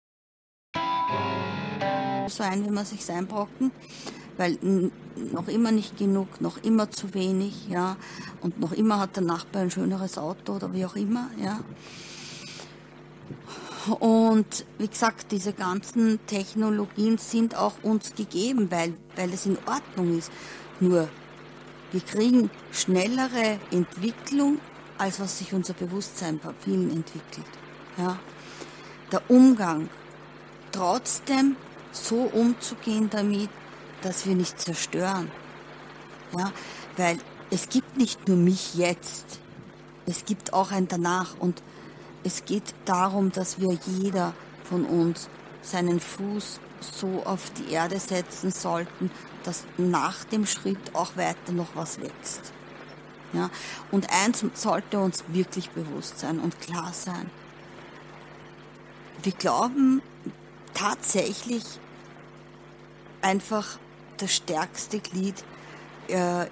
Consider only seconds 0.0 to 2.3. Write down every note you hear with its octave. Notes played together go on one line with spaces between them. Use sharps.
E4 F5 G5
G#2 C3 F#3 G#3 A#4
D3
C3 G3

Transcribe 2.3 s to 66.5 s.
so ein, wie wir sich einbrocken. Weil noch immer nicht genug, noch immer zu wenig, ja. Und noch immer hat der Nachbar ein schöneres Auto oder wie auch immer, ja. Und wie gesagt, diese ganzen Technologien sind auch uns gegeben, weil, weil es in Ordnung ist. Nur, wir kriegen schnellere Entwicklung als was sich unser Bewusstsein bei vielen entwickelt. Ja. Der Umgang, trotzdem so umzugehen damit, dass wir nicht zerstören. Ja, weil es gibt nicht nur mich jetzt, es gibt auch ein danach und es geht darum, dass wir jeder von uns seinen Fuß so auf die Erde setzen sollten, dass nach dem Schritt auch weiter noch was wächst. Ja? Und eins sollte uns wirklich bewusst sein und klar sein. Wir glauben tatsächlich einfach das stärkste Glied äh,